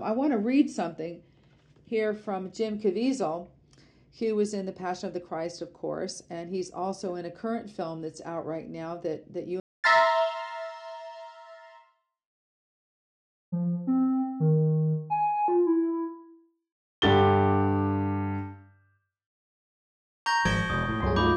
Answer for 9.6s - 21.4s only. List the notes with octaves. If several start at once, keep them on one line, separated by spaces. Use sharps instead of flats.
E5 A#5 C6 F6 A6
F3
C4
D#3
G#5
F4
E4
G2 D3 G4 A6 G7
A#5 C#6 G6 A#6
G#1 F3 G#6 D7 G7
E1 D#6 G6
A2
C#2 G2 F#3 G#4 C#5 C6
A3 D#4 F4 B5 D6 G6